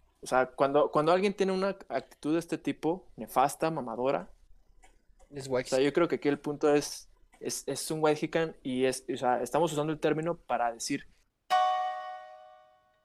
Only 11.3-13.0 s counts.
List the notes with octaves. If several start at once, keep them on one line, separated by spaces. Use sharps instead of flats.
D#5 F#5 C#6 D6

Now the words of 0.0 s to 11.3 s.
O sea, cuando, cuando alguien tiene una actitud de este tipo, nefasta, mamadora, Es O wax. sea, yo creo que aquí el punto es, es, es un Wexican y es, o sea, estamos usando el término para decir,